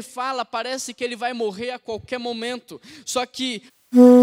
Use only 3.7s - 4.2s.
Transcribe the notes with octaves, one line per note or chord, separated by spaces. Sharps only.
B3